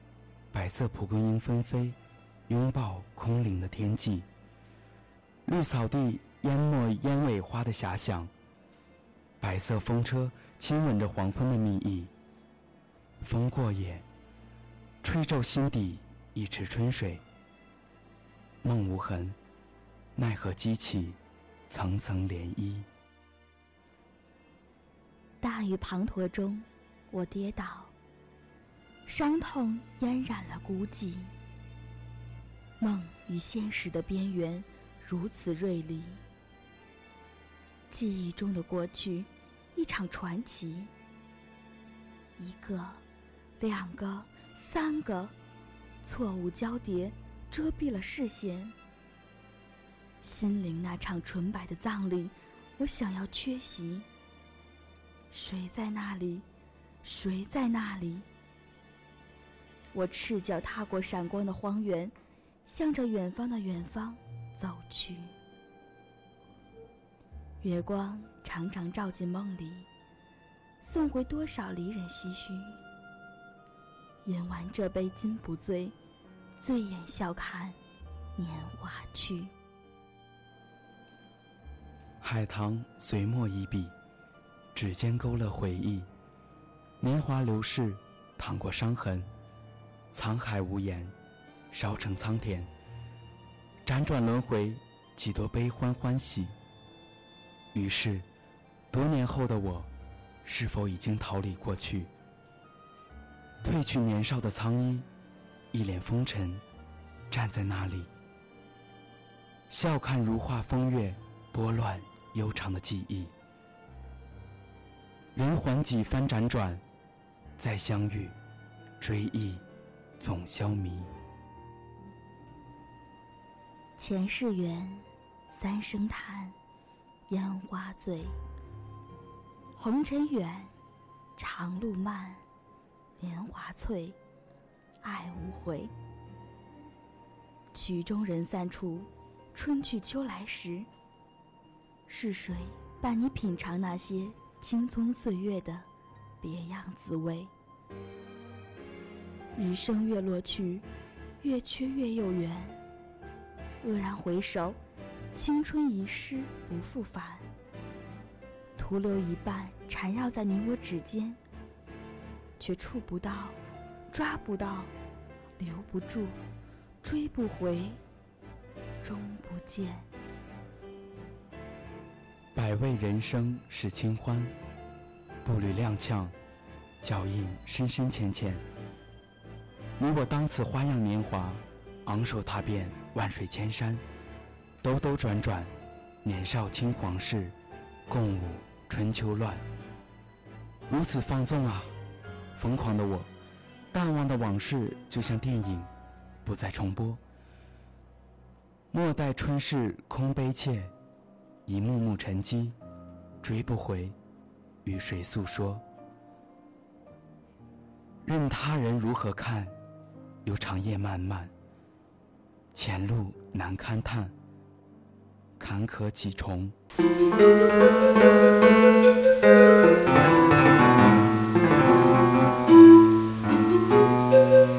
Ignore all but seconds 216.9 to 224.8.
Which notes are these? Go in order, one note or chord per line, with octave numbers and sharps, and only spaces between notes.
F3 E4
F4
A3
G#3 G#4
A4
G#3
A3 B4
C5
A3
G#3 B4
B4
A3 B4
B4
B4
C5
G#3 C5
B4
A4
B4
F3
C3
D3
E3 E4
D3
C3
D3
B2
G#2
A2
F3
E3
D3
C3
B2 F4
C3
B2
C3
B2
A2 E4
G#2
A2 D4
F4
B2 G#4
C5
C5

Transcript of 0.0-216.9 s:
白色蒲公英纷飞，拥抱空灵的天际。绿草地淹没鸢尾花的遐想，白色风车亲吻着黄昏的蜜意。风过也，吹皱心底一池春水。梦无痕，奈何激起层层涟漪。大雨滂沱中。我跌倒，伤痛淹染了孤寂。梦与现实的边缘如此锐利，记忆中的过去，一场传奇。一个，两个，三个，错误交叠，遮蔽了视线。心灵那场纯白的葬礼，我想要缺席。谁在那里？谁在那里？我赤脚踏过闪光的荒原，向着远方的远方走去。月光常常照进梦里，送回多少离人唏嘘。饮完这杯今不醉，醉眼笑看年华去。海棠随墨一笔，指尖勾勒回忆。年华流逝，淌过伤痕，沧海无言，烧成苍田。辗转轮回，几多悲欢欢喜。于是，多年后的我，是否已经逃离过去？褪去年少的苍衣，一脸风尘，站在那里，笑看如画风月，拨乱悠长的记忆。人寰几番辗转。再相遇，追忆总消弭。前世缘，三生叹，烟花醉。红尘远，长路漫，年华脆，爱无悔。曲终人散处，春去秋来时。是谁伴你品尝那些青葱岁月的？别样滋味。余生月落去，月缺月又圆。愕然回首，青春已逝不复返。徒留一半缠绕在你我指尖，却触不到，抓不到，留不住，追不回，终不见。百味人生是清欢。步履踉跄，脚印深深浅浅。你我当此花样年华，昂首踏遍万水千山，兜兜转转，年少轻狂事，共舞春秋乱。如此放纵啊，疯狂的我，淡忘的往事就像电影，不再重播。莫待春事空悲切，一幕幕沉积，追不回。与谁诉说？任他人如何看，有长夜漫漫，前路难堪叹，坎坷几重